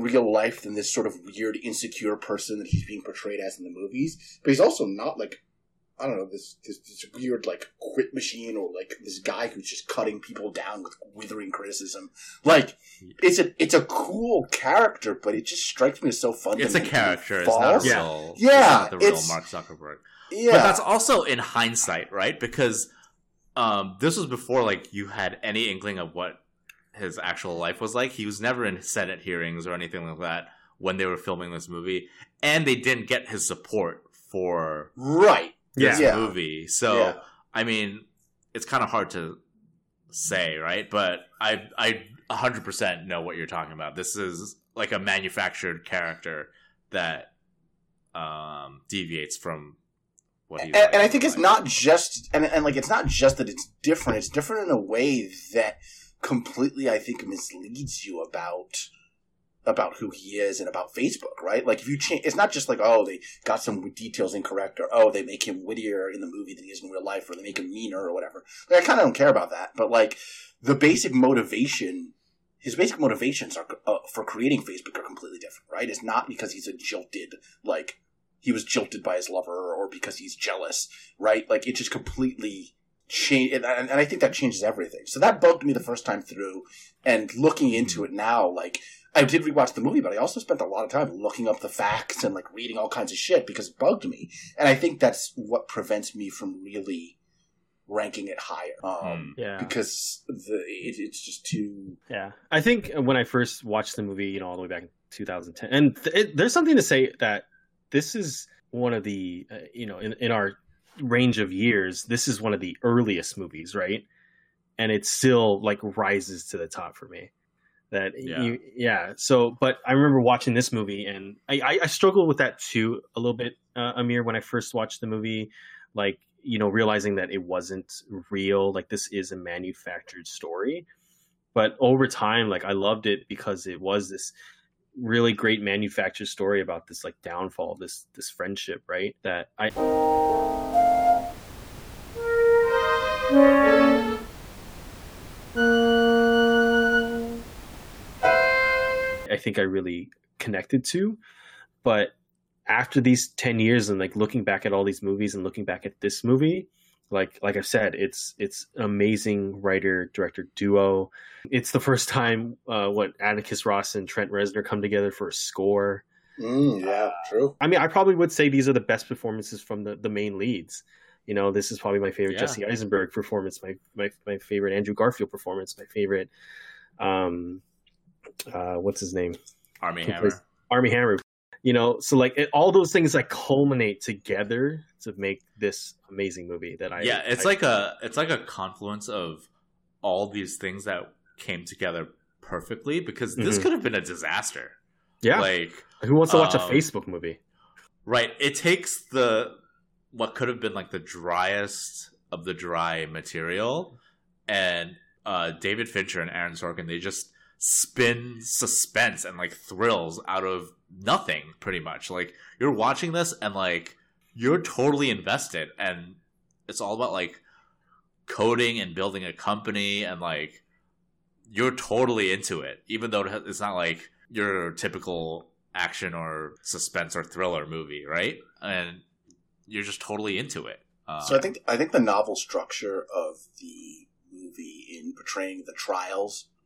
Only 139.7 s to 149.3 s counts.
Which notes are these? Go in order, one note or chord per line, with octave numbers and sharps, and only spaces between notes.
C4 D#4 A#4
A3
F5
A#4
C5 D#5
C#4 D5
A#3 A4
A#3 F#6
B4 C5 E5 F#5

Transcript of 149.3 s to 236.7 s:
I think i really connected to but after these 10 years and like looking back at all these movies and looking back at this movie like like i've said it's it's amazing writer director duo it's the first time uh what atticus ross and trent reznor come together for a score mm, yeah true. I mean, I probably would say these are the best performances from the, the main leads. You know, this is probably my favorite Yeah. Jesse Eisenberg performance, my, my my favorite Andrew Garfield performance, my favorite um uh what's his name? Armie Hammer. Armie Hammer. you know, so like it, all those things like culminate together to make this amazing movie that I yeah, it's I- like a it's like a confluence of all these things that came together perfectly because this Mhm. could have been a disaster. yeah. Like Who wants to watch a um, Facebook movie? Right. It takes the what could have been like the driest of the dry material, and uh, David Fincher and Aaron Sorkin they just spin suspense and like thrills out of nothing, pretty much. Like you're watching this and like you're totally invested, and it's all about like coding and building a company and like you're totally into it, even though it's not like your typical action or suspense or thriller movie, right? And you're just totally into it. Um, So I think I think the novel structure of the movie in portraying the trials